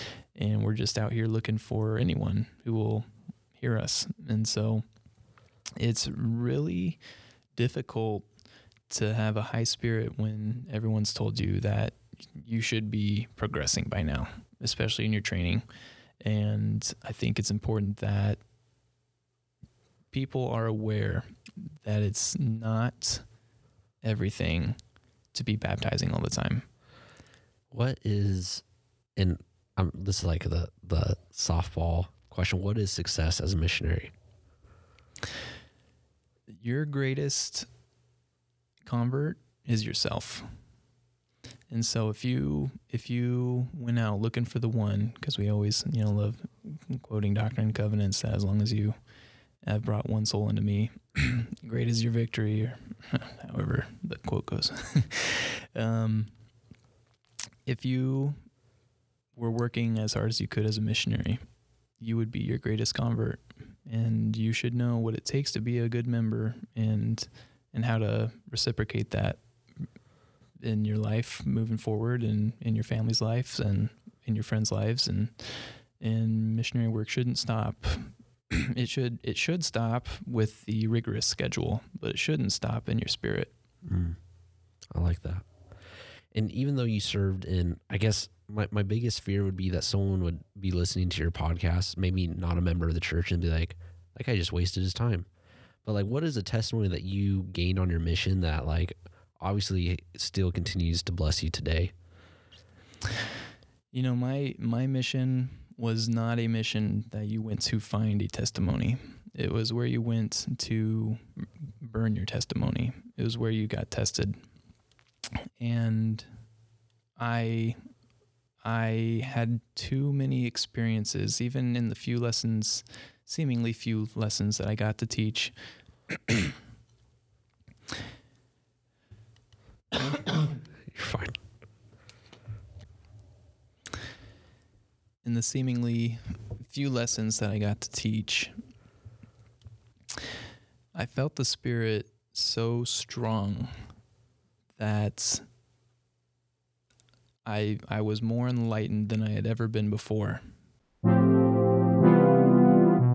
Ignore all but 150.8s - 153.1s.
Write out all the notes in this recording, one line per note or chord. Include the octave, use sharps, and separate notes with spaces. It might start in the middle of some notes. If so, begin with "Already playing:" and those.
A2 F3 C4 G4
C3 E3 G3 B3 F4
B2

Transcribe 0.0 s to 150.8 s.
and we're just out here looking for anyone who will hear us. And so it's really difficult to have a high spirit when everyone's told you that you should be progressing by now, especially in your training. And I think it's important that people are aware that it's not everything to be baptizing all the time. What is, and um, this is like the the softball question. What is success as a missionary? Your greatest convert is yourself. And so if you if you went out looking for the one, because we always you know love quoting Doctrine and Covenants that as long as you have brought one soul into me, great is your victory, or however the quote goes. um, if you were working as hard as you could as a missionary, you would be your greatest convert, and you should know what it takes to be a good member and and how to reciprocate that in your life moving forward and in your family's lives and in your friends' lives and and missionary work shouldn't stop it should it should stop with the rigorous schedule, but it shouldn't stop in your spirit. Mm, I like that. And even though you served in, I guess my, my biggest fear would be that someone would be listening to your podcast, maybe not a member of the church, and be like, that guy just wasted his time. But like, what is a testimony that you gained on your mission that like obviously still continues to bless you today? You know, my my mission was not a mission that you went to find a testimony. It was where you went to burn your testimony. It was where you got tested. And I I had too many experiences, even in the few lessons, seemingly few lessons that I got to teach. You're fine. In the seemingly few lessons that I got to teach, I felt the Spirit so strong that I I was more enlightened than I had ever been before.